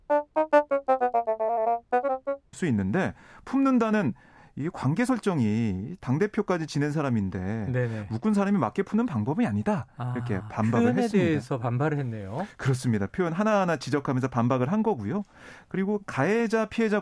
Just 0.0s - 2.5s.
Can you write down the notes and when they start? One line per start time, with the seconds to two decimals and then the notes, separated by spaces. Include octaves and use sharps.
0.10 D4
0.36 D#4
0.53 D4
0.71 C#4
0.88 C4
1.01 B3
1.14 A#3
1.27 A3
1.40 A3
1.49 A#3
1.57 A3
1.66 A#3
1.93 B3
2.04 C#4
2.09 C4
2.27 C#4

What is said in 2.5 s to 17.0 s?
수 있는데 품는다는 이 관계 설정이 당 대표까지 지낸 사람인데 네네. 묶은 사람이 맞게 푸는 방법이 아니다 아, 이렇게 반박을 표현에 했습니다. 대해서 반발을 했네요. 그렇습니다. 표현 하나하나 지적하면서 반박을 한 거고요. 그리고 가해자 피해자